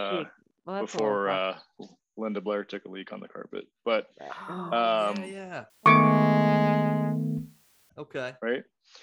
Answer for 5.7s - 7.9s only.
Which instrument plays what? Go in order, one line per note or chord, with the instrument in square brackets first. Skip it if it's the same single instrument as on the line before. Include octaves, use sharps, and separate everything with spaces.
[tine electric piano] D#3 A3 B3 [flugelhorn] G#3 [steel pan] C#6 D6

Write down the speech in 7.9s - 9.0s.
Okay. right?